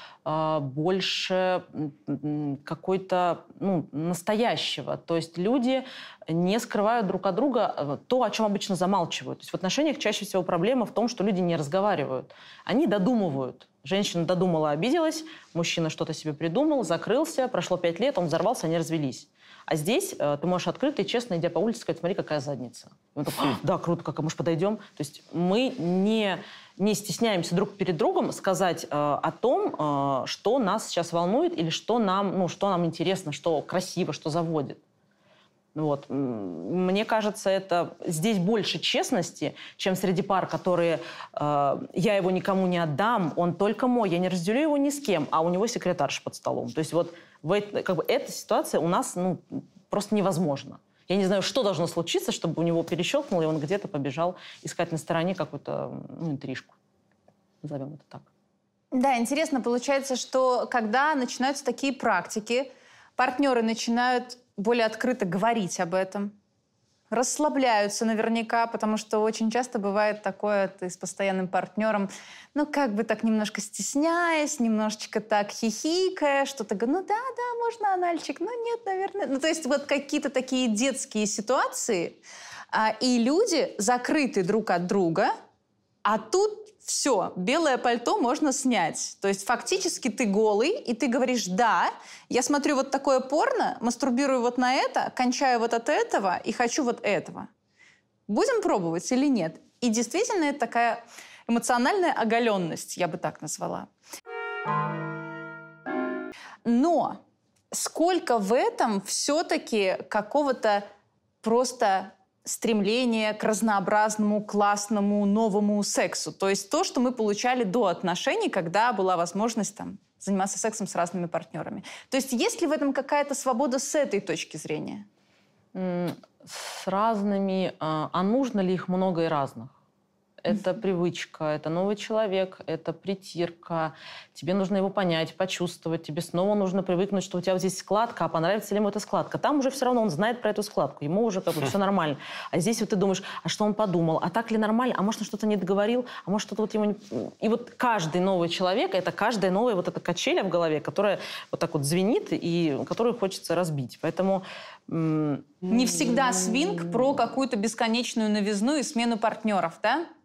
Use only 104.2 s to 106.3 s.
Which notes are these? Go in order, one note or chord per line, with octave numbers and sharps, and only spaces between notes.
F#4 G#4 A#4
D#3 G#3 F#4 B4 C6
E4 A#4
G#3 C4 D#4 F4 F#4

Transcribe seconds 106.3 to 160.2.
Но сколько в этом все-таки какого-то просто стремление к разнообразному, классному, новому сексу. То есть то, что мы получали до отношений, когда была возможность там, заниматься сексом с разными партнерами. То есть есть ли в этом какая-то свобода с этой точки зрения? С разными. А, а нужно ли их много и разных? это привычка, это новый человек, это притирка. Тебе нужно его понять, почувствовать. Тебе снова нужно привыкнуть, что у тебя здесь складка, а понравится ли ему эта складка. Там уже все равно он знает про эту складку, ему уже как бы все нормально. А здесь вот ты думаешь, а что он подумал? А так ли нормально? А может, он что-то не договорил? А может, что-то вот ему... Не... И вот каждый новый человек, это каждая новая вот эта качеля в голове, которая вот так вот звенит и которую хочется разбить. Поэтому... Не всегда свинг про какую-то бесконечную новизну и смену партнеров, да?